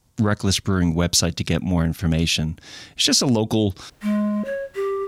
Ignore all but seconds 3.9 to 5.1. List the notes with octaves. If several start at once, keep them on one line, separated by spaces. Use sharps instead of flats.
G#3
C#5
G4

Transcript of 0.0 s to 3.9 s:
Rek'-Lis Brewing website to get more information. It's just a local,